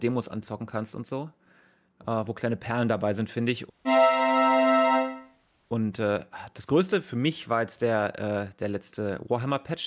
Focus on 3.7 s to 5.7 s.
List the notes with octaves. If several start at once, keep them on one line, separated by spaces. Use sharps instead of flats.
C4 E5 A#5 C7